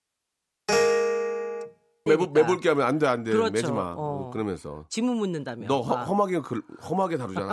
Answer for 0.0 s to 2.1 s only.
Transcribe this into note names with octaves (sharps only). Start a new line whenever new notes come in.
G#3 A#3